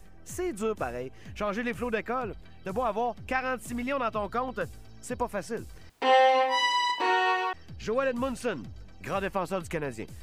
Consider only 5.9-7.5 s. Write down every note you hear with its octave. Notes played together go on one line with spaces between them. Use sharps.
C4 C5
B5
F#4 A#4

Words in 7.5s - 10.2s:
Joel Edmondson, grand défenseur du Canadien.